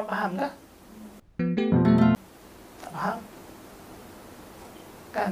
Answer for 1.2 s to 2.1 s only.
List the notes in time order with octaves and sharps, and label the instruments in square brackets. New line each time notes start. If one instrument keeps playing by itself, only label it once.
[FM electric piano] F3 B3
A3 B3 G4
[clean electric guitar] F2 B2 F3
[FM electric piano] G3 A4 [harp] A3
[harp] A3 F4